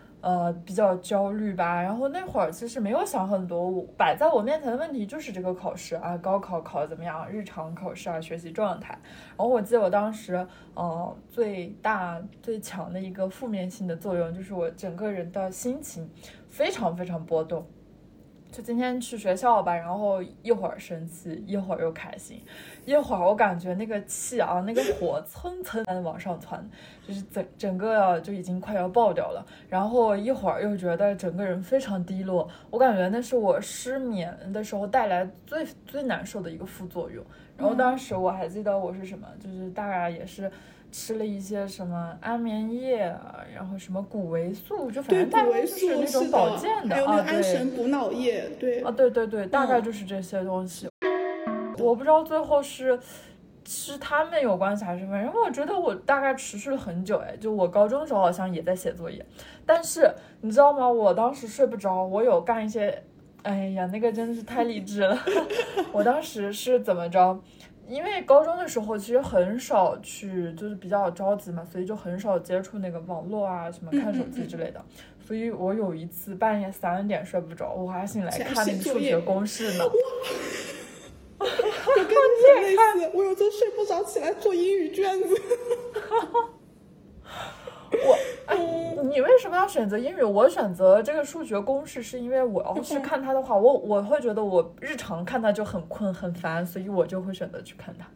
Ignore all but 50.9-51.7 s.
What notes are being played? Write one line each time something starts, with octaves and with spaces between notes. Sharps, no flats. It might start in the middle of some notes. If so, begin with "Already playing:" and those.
E4 F#4 D#5 F5
A3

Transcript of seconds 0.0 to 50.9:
呃，比较焦虑吧，然后那会儿其实没有想很多，摆在我面前的问题就是这个考试啊，高考考的怎么样，日常考试啊，学习状态。然后我记得我当时，呃，最大最强的一个负面性的作用就是我整个人的心情非常非常波动。就今天去学校吧，然后一会儿生气，一会儿又开心，一会儿我感觉那个气啊，那个火蹭蹭的往上窜，就是整整个就已经快要爆掉了。然后一会儿又觉得整个人非常低落，我感觉那是我失眠的时候带来最最难受的一个副作用。然后当时我还记得我是什么，就是大概也是。吃了一些什么安眠液，然后什么谷维素，就反正大概就是那种保健的，还有那个安神补脑液，对，啊对对对，大概就是这些东西。